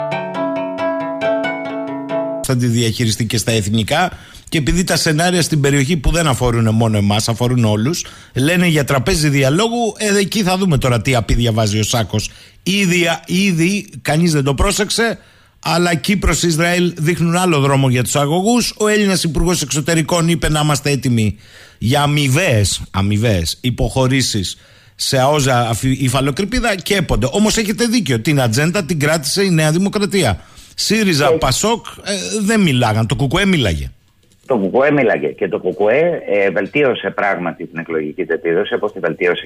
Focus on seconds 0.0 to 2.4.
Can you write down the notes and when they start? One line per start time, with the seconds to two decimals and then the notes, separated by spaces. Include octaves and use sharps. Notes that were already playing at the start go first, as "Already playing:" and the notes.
Already playing: D3 A3 D4 E5
0.11 F#3 G5
0.34 C#4 E4
0.56 F#3
0.78 C#4 E4
1.00 E3
1.21 A3 C#4 G5
1.44 E3 F#5
1.65 A3 C#4
1.87 C#3
2.09 E3 A3 C#4